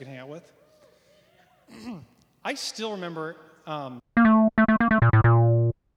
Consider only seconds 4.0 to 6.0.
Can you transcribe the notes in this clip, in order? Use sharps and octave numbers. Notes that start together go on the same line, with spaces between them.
A#3
A3
A3
A3
A#3
A3
A#2
A2
A#2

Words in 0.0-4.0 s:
can hang out with. I still remember, um,